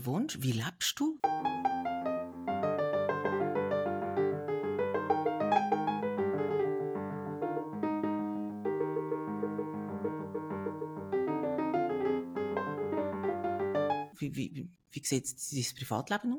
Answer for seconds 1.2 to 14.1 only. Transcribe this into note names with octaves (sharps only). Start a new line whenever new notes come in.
D#3 G5
F2
G#5
F2
F2 G5
F2 F5
F2 D#5
F2
F2
G2 F5
D3 D#5
D3 D5
G2 D5
D3 C5
G2 C5
G4
D3 F4
G2 B4
D3 D5
G2 F4
G2 F4
D3 G4
D3
D3 G#4
G2 G#4
G2 B4
D#3 C5
D#3 G5
D#3 F5
G#2 D#5
G#5
G#2 G5
D#3 G5
G#2 G#5
G#2 B4
G2 G4
D3 G#4
D3 G#4
G4
D3
D3
G2
D3
D3
D#3 F4
D#3
G#2
G#2 D#4
G#2 D#4
G#2
G#2
G#2
D#3 G4
D#3
D#3
D#3
G#2
D#3
D#3
G#2
G2
D#3
G2
D#3
G2
D#3
D#3
G2
F2 G4
D3 D#4
F2 D4
F2 D#4
D3 F4
F2 G#4
G4
F2 G#4
F2
G2 G#4
G2
C5
D3
G2 G#4
D#4
G2 D4
G2
G4
G2 F4
G2 F4
G2 G4
D3 D5
G#5